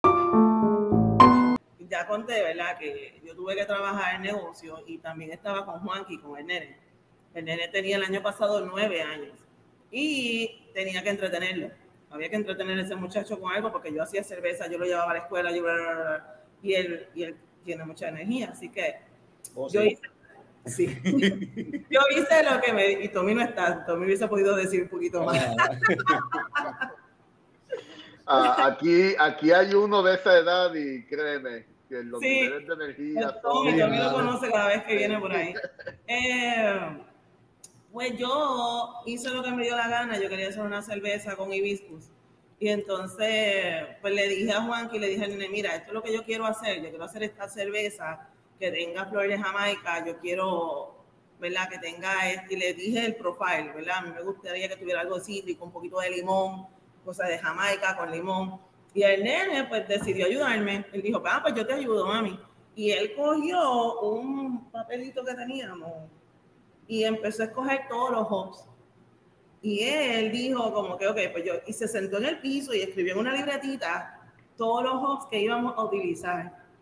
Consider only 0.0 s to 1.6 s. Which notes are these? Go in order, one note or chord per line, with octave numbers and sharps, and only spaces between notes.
F4 D6
A3
G#3
A1
B3 C6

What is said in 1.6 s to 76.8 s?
ya conté, ¿verdad? Que yo tuve que trabajar en negocio y también estaba con Juanqui, con el nene. El nene tenía el año pasado nueve años y tenía que entretenerlo. Había que entretener a ese muchacho con algo porque yo hacía cerveza, yo lo llevaba a la escuela, yo, bla, bla, bla, y, él, y él tiene mucha energía, así que Oh, yo sí. hice, sí. yo hice lo que me, y Tommy no está, Tommy hubiese podido decir un poquito más. ah, aquí, aquí hay uno de esa edad y créeme que los Sí. niveles de energía Tommy. Tommy lo conoce cada vez que viene por ahí. Eh, pues yo hice lo que me dio la gana, yo quería hacer una cerveza con hibiscus. Y entonces, pues le dije a Juan que le dije al nene, mira, esto es lo que yo quiero hacer, yo quiero hacer esta cerveza que tenga flores de Jamaica, yo quiero, ¿verdad? Que tenga, este, y le dije el profile, ¿verdad? A mí me gustaría que tuviera algo cítrico, un poquito de limón, cosas de Jamaica con limón. Y el nene, pues decidió ayudarme. Él dijo, ah, pues yo te ayudo, mami. Y él cogió un papelito que teníamos y empezó a escoger todos los hops. Y él dijo como que, ok, pues yo, y se sentó en el piso y escribió en una libretita todos los hops que íbamos a utilizar.